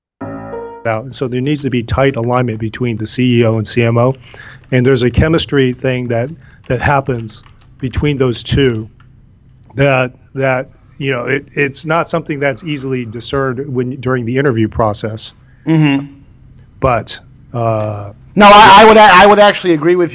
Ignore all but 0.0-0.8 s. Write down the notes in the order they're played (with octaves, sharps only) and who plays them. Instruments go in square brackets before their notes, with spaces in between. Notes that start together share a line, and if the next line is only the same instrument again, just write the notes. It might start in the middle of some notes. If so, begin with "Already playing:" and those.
[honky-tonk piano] A1
A#4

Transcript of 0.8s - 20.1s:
out and so there needs to be tight alignment between the CEO and CMO and there's a chemistry thing that that happens between those two that that you know, it, it's not something that's easily discerned when during the interview process. Mm-hmm. But uh, no, I, I, would I would actually agree with